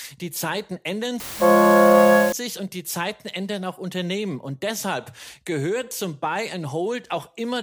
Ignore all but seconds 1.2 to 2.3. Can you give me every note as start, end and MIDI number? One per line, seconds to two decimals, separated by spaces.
1.41 2.29 53
1.41 2.29 56
1.41 2.29 73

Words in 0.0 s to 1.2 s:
die Zeiten ändern